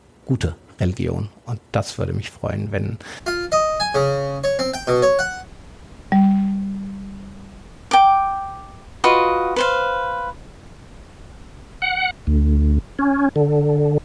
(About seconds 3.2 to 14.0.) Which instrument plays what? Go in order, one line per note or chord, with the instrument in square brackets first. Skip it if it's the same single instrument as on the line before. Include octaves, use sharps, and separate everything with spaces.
[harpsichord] F4
D#5
G#5
C#3
C#5
C4
G5
B2
C#5
F#5
[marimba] G3
[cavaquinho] G5 D6
F4 F#4 B4 D#5
B4 C5 F5
[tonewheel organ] F#5
D2
C#4
D3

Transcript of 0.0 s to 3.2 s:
gute Religion. Und das würde mich freuen, wenn